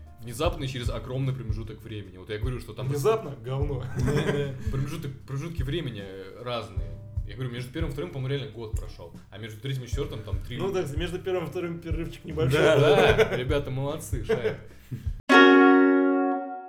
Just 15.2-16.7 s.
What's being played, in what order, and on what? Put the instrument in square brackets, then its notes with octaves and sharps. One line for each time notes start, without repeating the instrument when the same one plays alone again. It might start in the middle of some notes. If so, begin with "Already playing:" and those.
[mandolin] C#4 F#4 A#4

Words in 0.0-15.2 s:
Внезапно и через огромный промежуток времени. Вот я говорю, что там Внезапно говно. промежуток, промежутки времени разные. Я говорю, между первым и вторым, по-моему, реально год прошел. А между третьим и четвертым там три. Ну так, между первым и вторым перерывчик небольшой. Да, да, ребята молодцы, шарят.